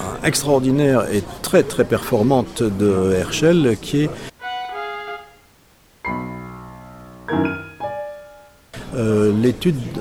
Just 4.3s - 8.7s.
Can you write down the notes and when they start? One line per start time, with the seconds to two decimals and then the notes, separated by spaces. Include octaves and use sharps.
4.41 B4 F#5
4.72 G#4 F5
6.05 B1 B5 C7
7.28 F#2 D#3 E3 A#4 G#6
7.44 F6 D#7
7.80 D5 G#5